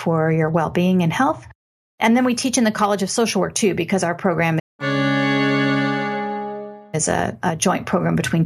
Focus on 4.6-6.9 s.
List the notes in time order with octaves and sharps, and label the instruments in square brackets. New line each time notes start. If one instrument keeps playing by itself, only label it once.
[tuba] C#3 [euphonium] G#3 [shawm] D4 [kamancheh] C#5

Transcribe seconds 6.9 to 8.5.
is a, a joint program between